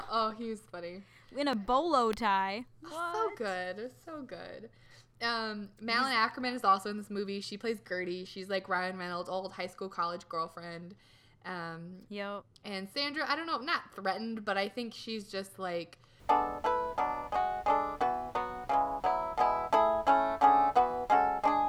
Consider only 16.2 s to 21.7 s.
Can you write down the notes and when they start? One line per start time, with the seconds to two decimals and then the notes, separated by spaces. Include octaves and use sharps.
16.29 G#3 B3 D4 A4
16.64 A3 E4 B4
16.98 B2 F#3 B3 D4
17.32 G#3 D4 F#4
17.66 G#3 D4 A4
18.01 E3 B3 F#4 B4
18.35 F#3 B3 F#4
18.69 C#3 E3 G#3
19.04 F#3 B3 E4
19.38 B2 G#3 B3 E4
19.73 A3 E4 G#4
20.07 A3 C#4 E4
20.41 D3 A3 C#4 G#4
20.76 E3 B3 F#4 B4
21.10 G#3 C#4 F#4 A4
21.43 G#3 D4 G#4